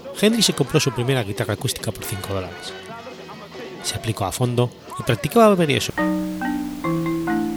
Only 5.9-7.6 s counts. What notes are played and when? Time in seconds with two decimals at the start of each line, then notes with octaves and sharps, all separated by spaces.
5.98 F#3 D#4
6.41 B3 D4
6.84 E3 E4
7.06 E4
7.27 A3 D4 E4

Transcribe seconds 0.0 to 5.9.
Henry se compró su primera guitarra acústica por 5 dólares. Se aplicó a fondo y practicaba varias